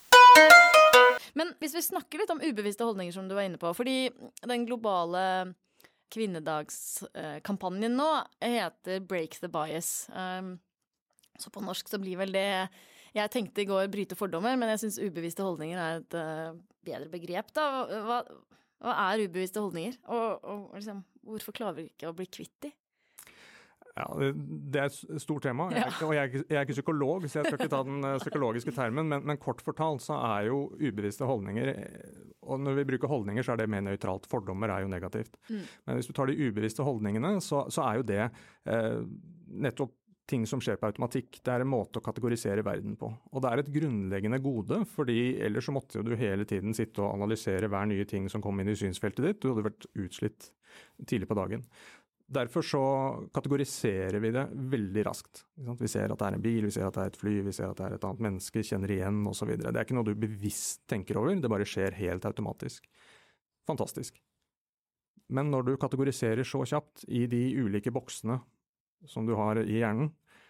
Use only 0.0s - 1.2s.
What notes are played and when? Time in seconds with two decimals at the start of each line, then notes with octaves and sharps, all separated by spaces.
0.12 B4
0.35 D#4
0.50 F5
0.74 D#5
0.93 B3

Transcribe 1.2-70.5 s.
Men hvis vi snakker litt om ubevisste holdninger, som du var inne på, fordi den globale kvinnedagskampanjen nå heter Break the Bias. Um, så på norsk så blir vel det Jeg tenkte i går bryte fordommer, men jeg syns ubevisste holdninger er et uh, bedre begrep, da. Hva, hva er ubevisste holdninger, og, og liksom, hvorfor klarer vi ikke å bli kvitt de? Ja, Det er et stort tema, jeg, og jeg, er jeg er ikke psykolog, så jeg skal ikke ta den eh, psykologiske termen, men, men kort fortalt så er jo ubevisste holdninger eh, Og når vi bruker holdninger, så er det mer nøytralt. Fordommer er jo negativt. Men hvis du tar de ubevisste holdningene, så, så er jo det eh, nettopp ting som skjer på automatikk. Det er en måte å kategorisere verden på. Og det er et grunnleggende gode, fordi ellers så måtte jo du hele tiden sitte og analysere hver nye ting som kom inn i synsfeltet ditt. Du hadde vært utslitt tidlig på dagen. Derfor så kategoriserer vi det veldig raskt. Vi ser at det er en bil, vi ser at det er et fly, vi ser at det er et annet menneske, kjenner igjen osv. Det er ikke noe du bevisst tenker over, det bare skjer helt automatisk. Fantastisk. Men når du kategoriserer så kjapt i de ulike boksene som du har i hjernen,